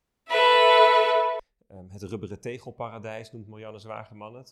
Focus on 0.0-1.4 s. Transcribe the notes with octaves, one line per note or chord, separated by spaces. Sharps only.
A4 B4 E5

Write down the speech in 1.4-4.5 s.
ehm, het rubberen tegelparadijs noemt Marianne Zwageman het.